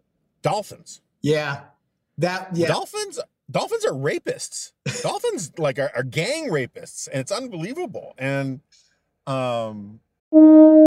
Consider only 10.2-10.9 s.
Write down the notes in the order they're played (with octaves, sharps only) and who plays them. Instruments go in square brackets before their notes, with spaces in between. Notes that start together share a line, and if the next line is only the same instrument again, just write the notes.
[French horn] D#4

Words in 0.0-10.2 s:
dolphins. Yeah, that yeah. Dolphins. Dolphins are rapists. Dolphins like are, are gang rapists, and it's unbelievable. And um,